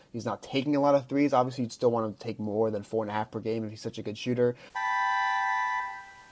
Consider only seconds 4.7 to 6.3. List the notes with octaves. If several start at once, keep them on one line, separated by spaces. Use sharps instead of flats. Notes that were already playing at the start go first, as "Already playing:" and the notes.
G5 A5 B5